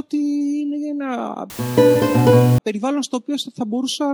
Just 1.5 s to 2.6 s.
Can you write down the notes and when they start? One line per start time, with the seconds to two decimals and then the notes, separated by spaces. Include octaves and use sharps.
1.59 B2
1.77 D4 B4
1.95 D4
2.02 C5
2.14 B2
2.27 B4
2.33 B2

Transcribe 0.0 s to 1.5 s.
ότι είναι ένα